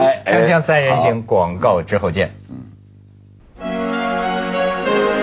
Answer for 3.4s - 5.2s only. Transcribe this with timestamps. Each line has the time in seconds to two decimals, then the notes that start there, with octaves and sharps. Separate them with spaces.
3.60 F#3 A#3 C#4 E5
3.91 F5
4.22 F#5
4.53 C#5
4.84 D#3 G#3 C4 C5